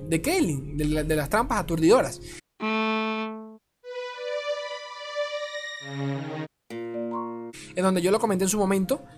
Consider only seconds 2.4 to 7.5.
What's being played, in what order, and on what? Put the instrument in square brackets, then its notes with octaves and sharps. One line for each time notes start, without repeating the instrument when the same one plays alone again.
[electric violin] A3
[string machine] B4
D5
B5
D5
A#6
C#3
D#3
[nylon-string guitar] A#2
[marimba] A#3 D5
A#5 C6 C#6